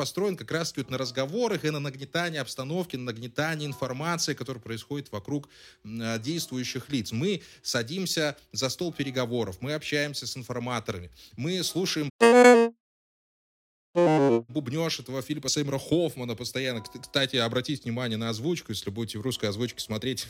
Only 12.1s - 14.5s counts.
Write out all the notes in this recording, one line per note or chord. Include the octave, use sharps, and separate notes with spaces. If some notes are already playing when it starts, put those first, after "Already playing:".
A#3
B3
B3
A#3
F3
D#3
C#3
A#2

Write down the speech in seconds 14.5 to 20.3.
бубнеж этого Филиппа Сеймера Хоффмана постоянно. Кстати, обратите внимание на озвучку, если будете в русской озвучке смотреть,